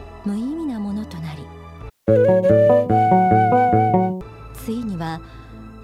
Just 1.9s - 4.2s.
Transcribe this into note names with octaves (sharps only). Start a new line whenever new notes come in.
A2 C#5
B4
F#3 C#5
C#5
A2 D5
B3
A2 F#5
F#3
A2
B3
A2
F#3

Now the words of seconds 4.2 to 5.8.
ついには